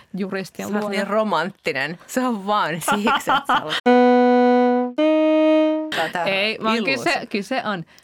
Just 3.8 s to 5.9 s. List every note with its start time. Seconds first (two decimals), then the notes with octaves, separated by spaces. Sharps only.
3.86 B3
4.99 D#4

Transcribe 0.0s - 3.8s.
juristin luona. niin romanttinen. Se on vaan siksi, että